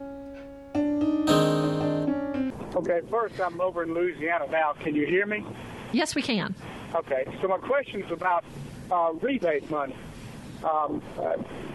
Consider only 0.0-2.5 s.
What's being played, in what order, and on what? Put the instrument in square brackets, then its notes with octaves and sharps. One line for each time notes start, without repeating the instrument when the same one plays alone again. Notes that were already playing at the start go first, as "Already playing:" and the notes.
Already playing: [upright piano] C#4
D4
D#4
[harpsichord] D#3 G#3 C4 D#4 [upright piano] D4
[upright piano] D4
D4
C#4
C4